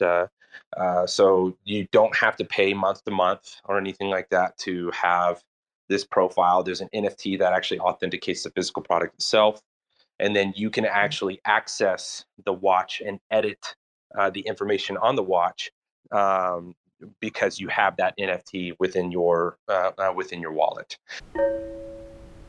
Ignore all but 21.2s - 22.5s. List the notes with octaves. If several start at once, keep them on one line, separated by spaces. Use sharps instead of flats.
E4 C#5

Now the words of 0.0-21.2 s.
Uh, uh, so you don't have to pay month to month or anything like that to have this profile. There's an NFT that actually authenticates the physical product itself. And then you can mm-hmm. actually access the watch and edit uh, the information on the watch um, because you have that NFT within your uh, uh, within your wallet.